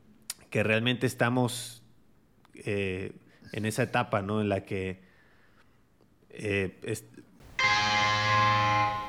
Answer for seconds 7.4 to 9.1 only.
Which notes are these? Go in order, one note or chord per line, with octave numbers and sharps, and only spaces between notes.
G#4 C5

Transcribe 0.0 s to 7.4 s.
que realmente estamos eh, en esa etapa, ¿no? En la que eh,